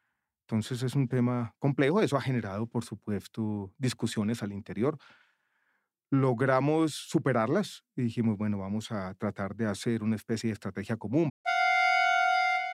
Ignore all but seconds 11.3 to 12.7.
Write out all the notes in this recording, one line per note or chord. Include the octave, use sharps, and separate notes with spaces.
F5 F#5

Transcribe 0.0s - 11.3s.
Entonces es un tema complejo, eso ha generado, por supuesto, discusiones al interior. Logramos superarlas y dijimos, bueno, vamos a tratar de hacer una especie de estrategia común,